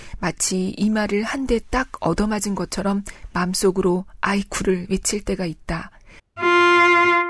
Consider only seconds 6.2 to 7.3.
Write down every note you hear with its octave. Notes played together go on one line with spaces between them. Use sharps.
F4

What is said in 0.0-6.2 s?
마치 이 말을 한대 딱 얻어맞은 것처럼 맘속으로 아이쿠를 외칠 때가 있다.